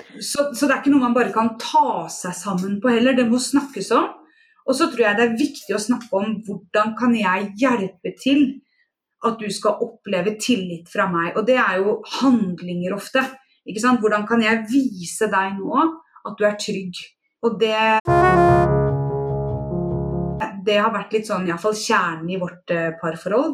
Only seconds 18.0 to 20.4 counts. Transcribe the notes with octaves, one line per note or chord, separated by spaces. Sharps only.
C#2 F4
F#4
F3
F4
C#2
C#3
C#2
C#3
C#2
C#2
F3
C#2
F3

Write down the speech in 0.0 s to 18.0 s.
Så, så, det er ikke noe man bare kan ta seg sammen på heller, det må snakkes om. Og så tror jeg det er viktig å snakke om hvordan kan jeg hjelpe til at du skal oppleve tillit fra meg. Og det er jo handlinger ofte. Ikke sant? Hvordan kan jeg vise deg nå at du er trygg? Og det,